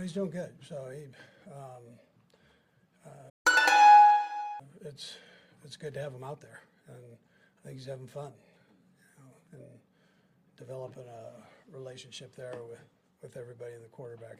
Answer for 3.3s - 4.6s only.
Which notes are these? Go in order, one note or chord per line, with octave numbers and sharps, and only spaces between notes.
F#6
A5
G#5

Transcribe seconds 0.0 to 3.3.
he's doing good. So he, um, uh,